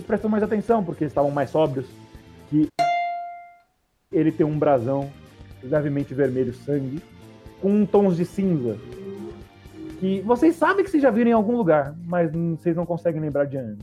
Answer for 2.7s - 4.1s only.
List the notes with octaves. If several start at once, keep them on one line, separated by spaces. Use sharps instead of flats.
F5